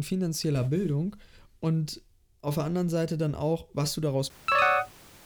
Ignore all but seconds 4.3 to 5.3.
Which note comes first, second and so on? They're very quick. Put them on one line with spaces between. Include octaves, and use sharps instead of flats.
E6 C#5 D5 D#6 F#5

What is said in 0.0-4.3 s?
finanzieller Bildung und auf der anderen Seite dann auch, was du daraus